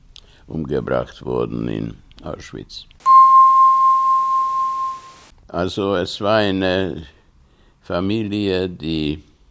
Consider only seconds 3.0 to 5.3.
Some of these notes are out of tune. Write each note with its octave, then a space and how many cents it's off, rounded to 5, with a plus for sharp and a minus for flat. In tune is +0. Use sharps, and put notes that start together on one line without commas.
C6 +20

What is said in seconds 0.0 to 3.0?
umgebracht wurden in Auschwitz.